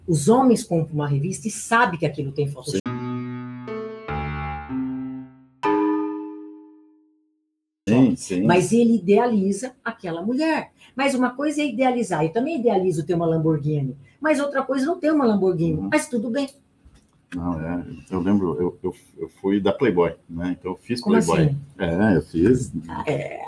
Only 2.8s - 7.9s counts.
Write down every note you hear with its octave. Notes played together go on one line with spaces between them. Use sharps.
B2
A3
D2
C3
D#4 G#4 A5 B5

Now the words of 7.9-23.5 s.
Sim, sim. Mas ele idealiza aquela mulher. Mas uma coisa é idealizar. Eu também idealizo ter uma Lamborghini. Mas outra coisa é não ter uma Lamborghini. Uhum. Mas tudo bem. Não, é, eu lembro, eu, eu, eu fui da Playboy, né? Então eu fiz Como Playboy. assim? É, eu fiz, É.